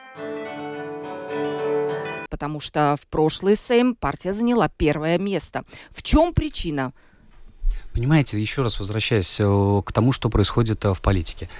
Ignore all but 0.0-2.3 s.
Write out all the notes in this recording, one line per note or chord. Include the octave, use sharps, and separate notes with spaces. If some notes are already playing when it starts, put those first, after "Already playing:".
Already playing: C4 G5
E3 A3 D4 E5
E5
D3 A3 D4 F#5
F#5
E3 B3 D4
C3 F#3 B3
D3 G3 B3 D4 E5
D5
D3 F#3 A3
C3 E3 G3
B4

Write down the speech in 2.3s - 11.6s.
потому что в прошлый Сейм партия заняла первое место. В чем причина? Понимаете, еще раз возвращаясь э, к тому, что происходит э, в политике.